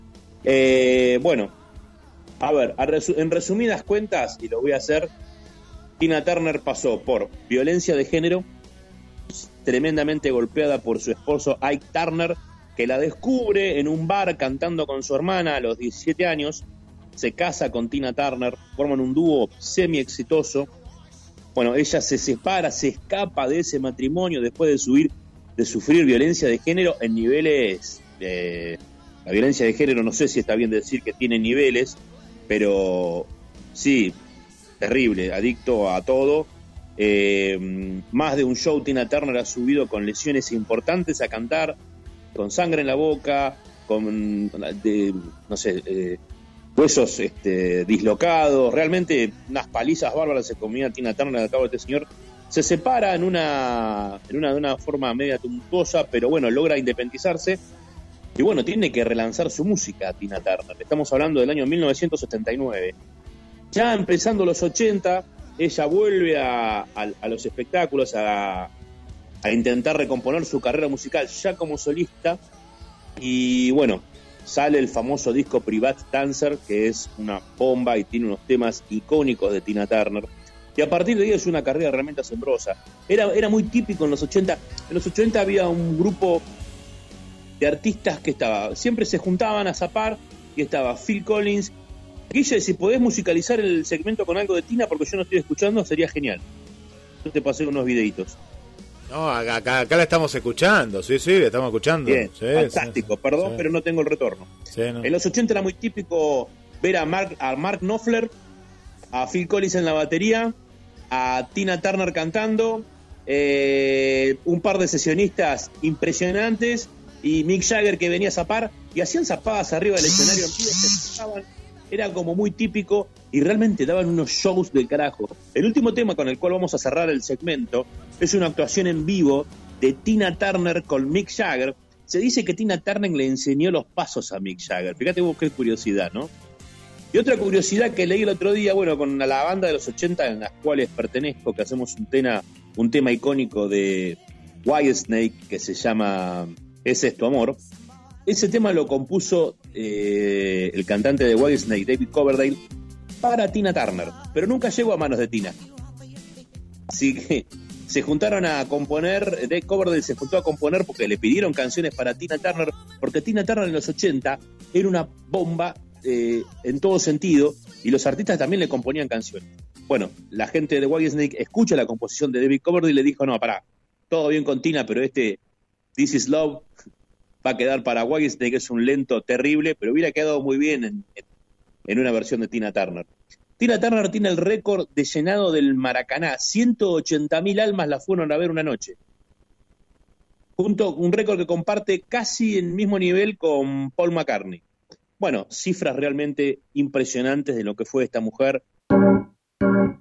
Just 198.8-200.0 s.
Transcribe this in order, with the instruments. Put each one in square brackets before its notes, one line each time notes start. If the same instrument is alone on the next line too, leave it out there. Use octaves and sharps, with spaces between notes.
[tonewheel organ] A#2 G3 C#4
A#2 G3 C#4